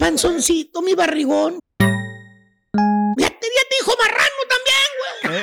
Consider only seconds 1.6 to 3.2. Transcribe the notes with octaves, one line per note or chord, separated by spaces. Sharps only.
A2 G3 A#6
G#3 G#5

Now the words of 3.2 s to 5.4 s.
Ya te, ya te dijo marrano también,